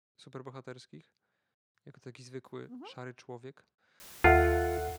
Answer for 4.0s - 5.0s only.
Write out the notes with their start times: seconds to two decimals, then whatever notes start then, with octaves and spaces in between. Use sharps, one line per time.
4.24 D#2 F4 A4 E5 F#5